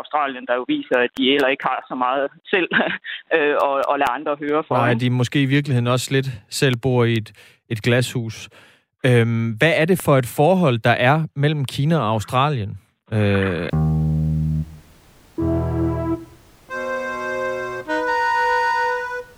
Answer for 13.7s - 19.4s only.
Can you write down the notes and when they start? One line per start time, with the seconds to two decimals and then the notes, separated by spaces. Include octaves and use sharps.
13.73 D#2
15.38 E2 B2 E4
16.70 B2 C5
17.88 D#4 B4
18.08 A#5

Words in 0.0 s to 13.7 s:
Australien, der jo viser, at de heller ikke har så meget selv øh, og, og lade andre høre for. Nej, de måske i virkeligheden også lidt selv bor i et, et glashus. Øhm, hvad er det for et forhold, der er mellem Kina og Australien? Øh,